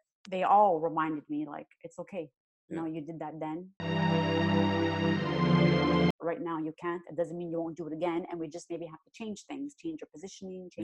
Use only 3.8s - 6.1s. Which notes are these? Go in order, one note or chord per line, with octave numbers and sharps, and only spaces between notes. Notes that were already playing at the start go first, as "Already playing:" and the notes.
Already playing: G2 E3 A#5
A#5
E2 D3 F3 C6